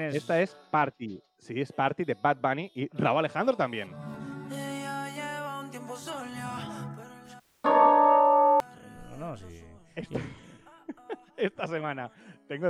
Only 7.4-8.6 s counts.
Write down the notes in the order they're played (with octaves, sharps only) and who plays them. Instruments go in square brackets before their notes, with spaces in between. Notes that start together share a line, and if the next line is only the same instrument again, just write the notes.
[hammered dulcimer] D4 D#4 C#5